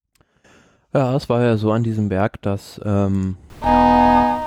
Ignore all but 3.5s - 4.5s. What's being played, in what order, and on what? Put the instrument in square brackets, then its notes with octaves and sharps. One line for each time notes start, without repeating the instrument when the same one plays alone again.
[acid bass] E1 [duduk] B3 [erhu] D#4 [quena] G#5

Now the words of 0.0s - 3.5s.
Ja, es war ja so an diesem Berg, dass ähm,